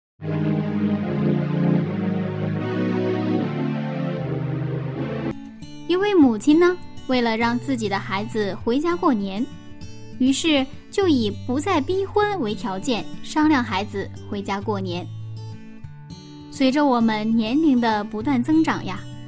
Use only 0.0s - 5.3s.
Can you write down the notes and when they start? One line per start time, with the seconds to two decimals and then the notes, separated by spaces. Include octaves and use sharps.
0.19 G2 D#3 G#3
0.98 F2 D3 F3 G#3
1.77 G#2 D#3 F#3
2.56 A2 F#3 B3 D#4 F#4
3.34 D3 F3 A3 C4
4.13 E2 C3 D#3
4.92 E2 C#3 E3 A3 C4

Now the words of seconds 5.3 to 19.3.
一位母亲呢，为了让自己的孩子回家过年，于是就以不再逼婚为条件，商量孩子回家过年。随着我们年龄的不断增长呀，